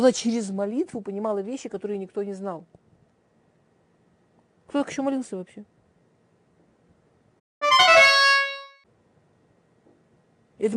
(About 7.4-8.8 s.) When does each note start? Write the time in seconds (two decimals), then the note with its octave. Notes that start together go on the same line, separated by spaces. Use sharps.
7.62 D5
7.70 C6
7.79 F#5
7.87 E5
7.96 C#5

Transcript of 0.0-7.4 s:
она через молитву понимала вещи, которые никто не знал. Кто так еще молился вообще?